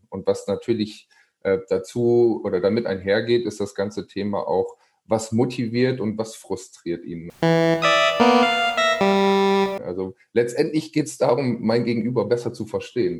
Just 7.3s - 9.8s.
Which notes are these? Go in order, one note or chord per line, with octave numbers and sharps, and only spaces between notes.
E3
D5 E5 D#6
A#3 B3
F5
E5 A#6
G3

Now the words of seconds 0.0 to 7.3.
Und was natürlich äh, dazu oder damit einhergeht, ist das ganze Thema auch, was motiviert und was frustriert ihn.